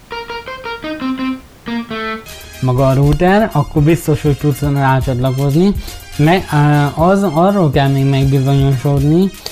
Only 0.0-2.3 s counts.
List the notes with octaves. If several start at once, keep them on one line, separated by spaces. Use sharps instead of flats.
A#4
A#4
C5
A#4
D#4
C4
C4
A#3
A3